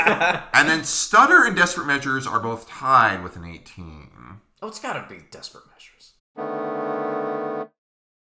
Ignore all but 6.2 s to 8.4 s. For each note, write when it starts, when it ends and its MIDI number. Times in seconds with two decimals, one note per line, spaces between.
6.37 7.62 50
6.37 7.62 51
6.37 7.62 57
6.37 7.62 59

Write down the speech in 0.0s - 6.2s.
and then Stutter and Desperate Measures are both tied with an 18. Oh, it's gotta be Desperate Measures.